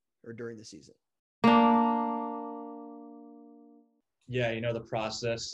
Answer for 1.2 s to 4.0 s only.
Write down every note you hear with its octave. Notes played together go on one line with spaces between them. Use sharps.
A#3 D4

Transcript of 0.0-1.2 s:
or during the season?